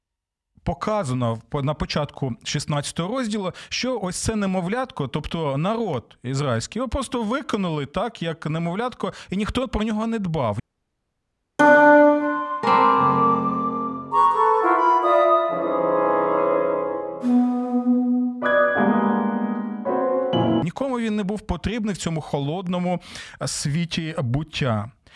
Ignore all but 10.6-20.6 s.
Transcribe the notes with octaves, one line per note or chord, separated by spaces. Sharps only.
D4
C6
C4 A#4 G#5 A5 B5 D6
F#1 A3
G#4 B4 A#5 C#6
A4 B4 C#6
E4 F4 A#4 F#5
B5
F4 D5 E5 D#6
C2 E3 C#4 D#4 G#4 C5
B3
B4 D5 D6 D#6 F#6 G#6
G3 G#3 A#3 B3 D4
C4 C#4 F#4 B4 C#5
F#1 A#2 E4 G#5 F#7